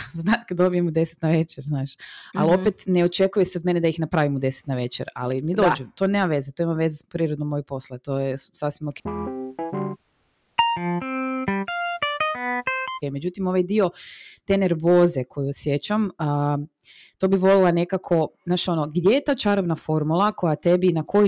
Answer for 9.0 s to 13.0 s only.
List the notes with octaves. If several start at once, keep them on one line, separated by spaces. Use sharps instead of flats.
E2 G#3 F4 G#4 B5 D6
C4 G4
E4 B4 G#5
D3 G3 F#4 C6
A#5
F3
C4
G3
F5
D5
D#5
B3
C5
C6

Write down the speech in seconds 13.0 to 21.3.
međutim ovaj dio te nervoze koju osjećam, a, to bi volila nekako, znaš ono, gdje je ta čarobna formula koja tebi na koji